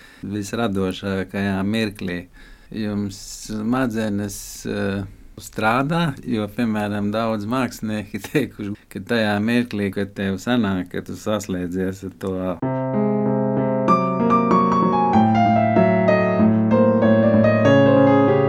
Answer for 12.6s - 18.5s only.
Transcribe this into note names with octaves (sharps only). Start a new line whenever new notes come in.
C3
G#3
C3
C3
F#3 D6
A#3
D6
F#3 C#6
C#6
F#3
G#5
A2 G5
F5
A2
E5
F#3 E5
A3 D#5
A2
A#3 C5
A2 C#5
D5
A2
D#5
C#3 C#5
C5
C#3
G#4
C#3 G4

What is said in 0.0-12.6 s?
visradošākajā mirklī jums smadzenes uh, strādā, jo, piemēram, daudz mākslinieki teikuši, ka tajā mirklī, kad tev sanāk, ka tu saslēdzies ar to